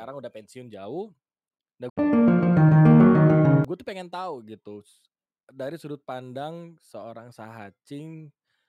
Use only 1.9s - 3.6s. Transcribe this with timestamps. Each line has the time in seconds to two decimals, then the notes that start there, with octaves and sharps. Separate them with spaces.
1.99 D4
2.13 A#3
2.28 F3
2.43 F3
2.57 D#3
2.71 D#3
2.85 A#3
3.00 F#3
3.15 D#3
3.30 D#3
3.45 C#3